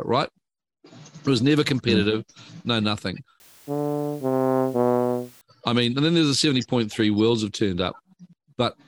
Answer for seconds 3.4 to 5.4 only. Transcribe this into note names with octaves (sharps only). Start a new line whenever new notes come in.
D3
C3
B2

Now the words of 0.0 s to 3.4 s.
it, right? It was never competitive, no nothing.